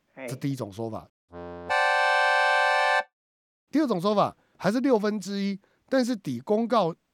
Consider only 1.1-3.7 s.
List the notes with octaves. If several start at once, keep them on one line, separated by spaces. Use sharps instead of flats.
F2
C5 D5 F#5 G5 A5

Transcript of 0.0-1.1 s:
哎这，第一种说法。